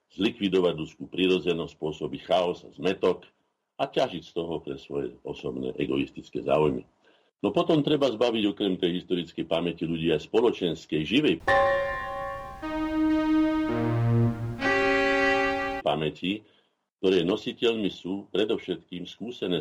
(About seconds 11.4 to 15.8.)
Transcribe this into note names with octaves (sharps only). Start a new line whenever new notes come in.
C#5 G5 C6 A6 A#6
D#4
D#4
A#2
C#4 G4